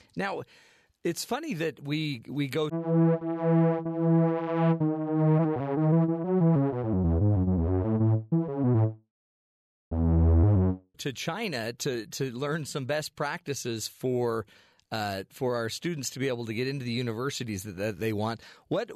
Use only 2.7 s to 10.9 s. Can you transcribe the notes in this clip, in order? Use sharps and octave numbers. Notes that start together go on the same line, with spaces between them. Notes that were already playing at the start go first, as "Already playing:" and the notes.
Already playing: E3
E3
E3
D#3
E3
D#3
B2
C#3
D#3
E3
E3
F#3
E3
C#3
B2
A2
F#2
E2
G#2
F#2
F#2
E2
F#2
A2
A2
E3
C#3
B2
A2
E2
G#2
F#2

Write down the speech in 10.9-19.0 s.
to China to to learn some best practices for uh, for our students to be able to get into the universities that, that they want. What